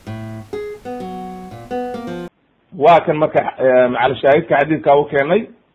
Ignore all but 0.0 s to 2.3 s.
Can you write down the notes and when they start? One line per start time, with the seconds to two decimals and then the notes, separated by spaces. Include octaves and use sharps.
0.07 A2
0.53 G#4
0.85 B3
1.00 F#3
1.51 A#2
1.71 B3
1.94 A#3
2.07 F3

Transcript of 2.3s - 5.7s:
waa kan marka macalshaahidka xadiidka u keenay.